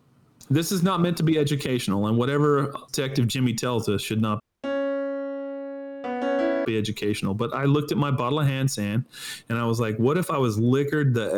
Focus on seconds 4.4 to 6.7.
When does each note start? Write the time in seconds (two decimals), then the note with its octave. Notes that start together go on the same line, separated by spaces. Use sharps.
4.64 C#4
6.04 B3
6.22 C#4
6.39 E4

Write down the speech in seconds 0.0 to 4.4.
This is not meant to be educational, and whatever Detective Jimmy tells us should not